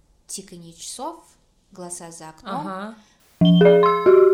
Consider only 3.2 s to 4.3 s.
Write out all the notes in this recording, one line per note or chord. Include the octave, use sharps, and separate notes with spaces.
F3 G7
G#4 D5
C6 E6
F#4 G4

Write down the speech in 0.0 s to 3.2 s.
тиканье часов, голоса за окном, ага.